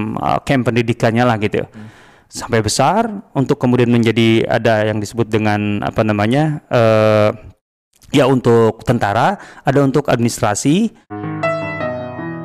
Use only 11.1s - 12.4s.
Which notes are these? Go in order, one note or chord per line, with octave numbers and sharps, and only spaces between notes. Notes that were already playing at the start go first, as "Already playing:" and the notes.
Already playing: G#2
D#3
D#3 E5
G2
B2 D#5
B2
E3